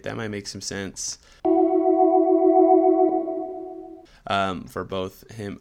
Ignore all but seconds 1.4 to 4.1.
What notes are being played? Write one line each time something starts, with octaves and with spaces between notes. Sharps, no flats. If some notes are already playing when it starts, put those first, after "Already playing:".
E4 F#4